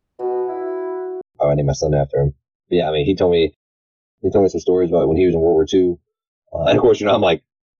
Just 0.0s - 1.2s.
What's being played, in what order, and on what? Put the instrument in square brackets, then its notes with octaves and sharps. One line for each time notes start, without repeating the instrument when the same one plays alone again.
[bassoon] B2 [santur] F#4
[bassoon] E4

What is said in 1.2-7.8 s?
Why I named my son after him. But yeah, I mean, he told me he told me some stories about when he was in World War II. Uh, and of course, you know, I'm like